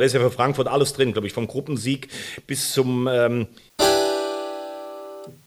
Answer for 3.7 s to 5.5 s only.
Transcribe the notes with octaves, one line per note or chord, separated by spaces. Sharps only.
D4 E4 G4 B4 G#5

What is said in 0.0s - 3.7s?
Da ist ja für Frankfurt alles drin, glaube ich. Vom Gruppensieg bis zum ähm,